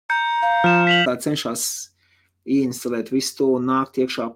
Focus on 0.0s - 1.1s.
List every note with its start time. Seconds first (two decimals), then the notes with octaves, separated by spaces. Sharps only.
0.10 A#5 G6 C#7
0.42 F5
0.64 F3 F6 E7
0.87 B6 F7 F#7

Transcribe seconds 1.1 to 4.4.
tā cenšas ieinstalēt visu to un nākt iekšā